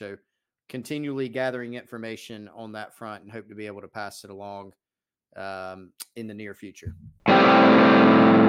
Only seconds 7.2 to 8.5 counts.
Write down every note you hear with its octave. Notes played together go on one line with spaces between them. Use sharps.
A2 G3 C4 G4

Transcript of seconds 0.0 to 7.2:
So continually gathering information on that front and hope to be able to pass it along um, in the near future.